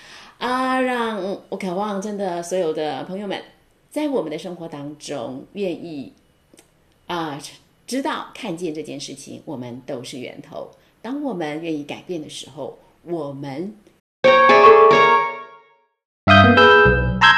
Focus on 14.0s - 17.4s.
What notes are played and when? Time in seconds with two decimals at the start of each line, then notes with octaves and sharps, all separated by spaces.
14.24 C5 C#5 G5 A#5
14.49 G#4 D5 E5
14.64 A4 C#6
14.91 A#4 C#5 A#5
16.27 G2 E5 F5 D#6 G6
16.44 A#3 B3
16.57 G#4 B4 E6 G6
16.85 B1
17.21 A5 A#5 C6 E6 G6 G#6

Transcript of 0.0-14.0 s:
啊，让我渴望真的所有的朋友们，在我们的生活当中愿意啊知道看见这件事情，我们都是源头。当我们愿意改变的时候，我们